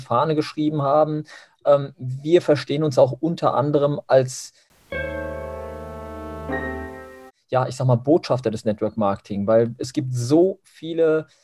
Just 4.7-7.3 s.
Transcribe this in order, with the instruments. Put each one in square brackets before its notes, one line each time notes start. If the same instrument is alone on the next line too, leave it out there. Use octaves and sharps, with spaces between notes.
[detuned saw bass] D#2 [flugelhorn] A3 [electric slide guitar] C5 C#5
[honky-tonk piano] C4 G4 A#6